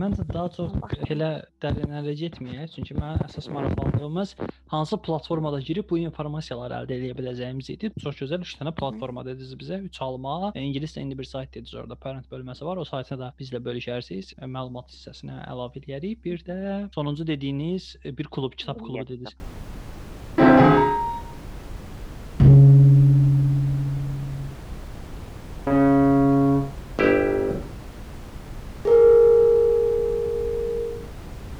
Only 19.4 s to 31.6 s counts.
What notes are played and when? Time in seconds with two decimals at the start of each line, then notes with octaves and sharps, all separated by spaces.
20.38 B1 D3 C4 E4
20.57 D2 G#4
20.77 A#5
22.40 C#3 D4
25.67 C#3
26.99 G1 E4 G4
28.85 G#4 A#4